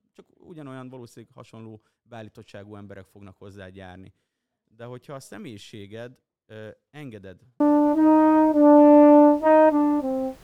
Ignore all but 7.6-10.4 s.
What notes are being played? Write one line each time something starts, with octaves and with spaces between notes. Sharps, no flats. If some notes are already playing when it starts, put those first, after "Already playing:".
Already playing: D4
D#4
D4
D#4
D4
C4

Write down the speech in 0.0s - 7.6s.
Csak ugyanolyan valószínűleg hasonló beállítottságú emberek fognak hozzád járni. De hogyha a személyiséged ö, engeded